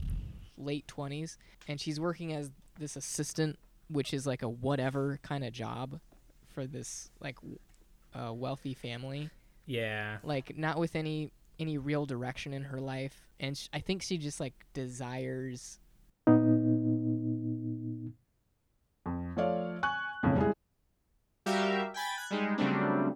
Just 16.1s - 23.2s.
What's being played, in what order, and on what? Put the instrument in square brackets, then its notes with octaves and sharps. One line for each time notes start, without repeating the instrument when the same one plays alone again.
[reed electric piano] A#2 B3 D#4
[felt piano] F2
F3 A3 C#5 D5 F5
G#5 C#6 F#6
E1 B1 F2 A2 C#3
G3 G#3 E4 G#4
[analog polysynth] G3 F#4 G4 A#4 E5 F5
G5 G#5 B5 A6
F#6 G#6
G3 G#3 D#4
C#3 F#3 G3 A3 C4 D4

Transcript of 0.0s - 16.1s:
late 20s and she's working as this assistant which is like a whatever kind of job for this like uh, wealthy family. Yeah. like not with any any real direction in her life and sh- i think she just like desires